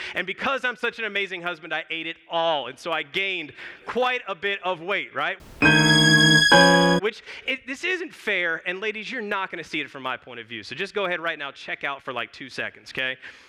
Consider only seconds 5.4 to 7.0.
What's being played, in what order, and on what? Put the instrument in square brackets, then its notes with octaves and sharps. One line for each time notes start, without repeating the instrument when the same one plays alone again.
[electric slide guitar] D3 D#3 A3 [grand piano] G6 D#7 [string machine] G#6
[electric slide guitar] F3 B4 [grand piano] C#4 G6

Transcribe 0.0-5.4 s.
And because I'm such an amazing husband, I ate it all. And so I gained quite a bit of weight, right?